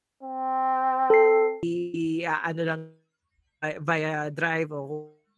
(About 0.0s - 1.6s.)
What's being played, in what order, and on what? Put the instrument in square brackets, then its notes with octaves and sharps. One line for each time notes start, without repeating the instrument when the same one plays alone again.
[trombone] C4
[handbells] A4 C7